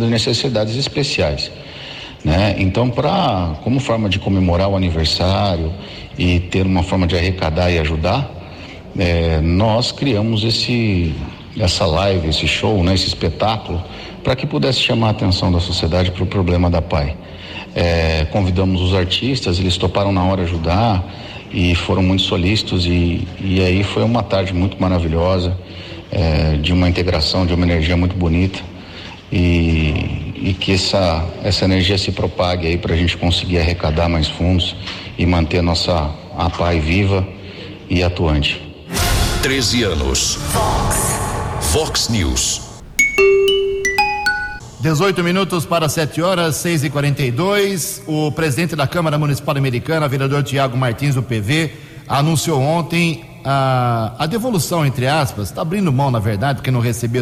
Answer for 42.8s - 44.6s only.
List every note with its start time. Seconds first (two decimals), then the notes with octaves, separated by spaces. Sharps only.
42.99 C#7
43.18 G4
43.48 F#7
43.85 B6
43.98 G#5
44.26 F#6